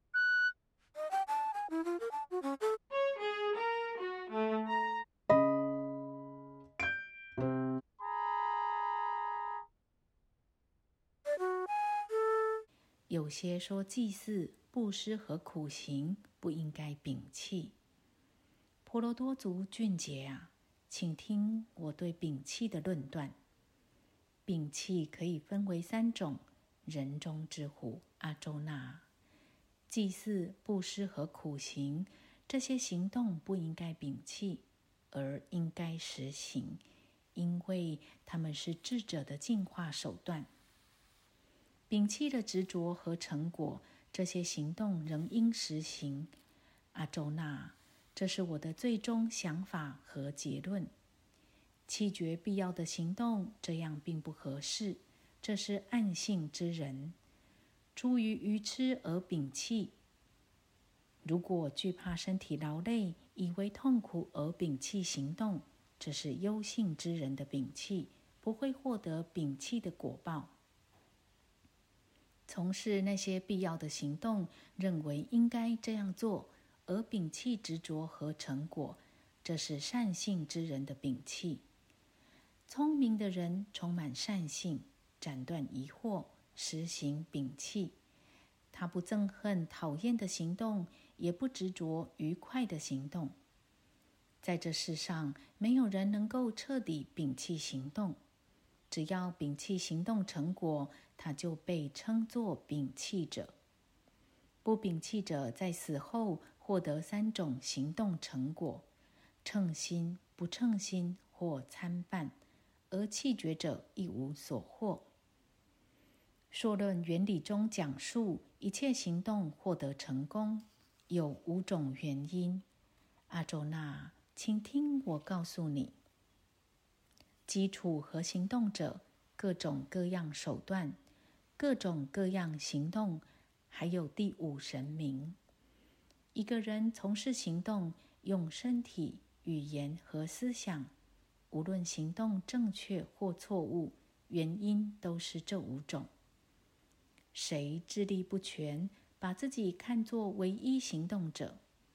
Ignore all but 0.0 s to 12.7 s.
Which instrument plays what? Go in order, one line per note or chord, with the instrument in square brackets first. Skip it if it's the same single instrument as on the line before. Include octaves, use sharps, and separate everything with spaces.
[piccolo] F#6
[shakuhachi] D#5
G5
A5
G#5
E4
F4
A#4
A5
F#4
C#4
A4
[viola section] C#5
G#4
A#4
F#4
A3
A#5
[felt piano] C#3 B5 [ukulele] D#5
[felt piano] G6 D7
C3 C4
[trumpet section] G#4 A#5 B5
[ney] D5
F#4
G#5
A4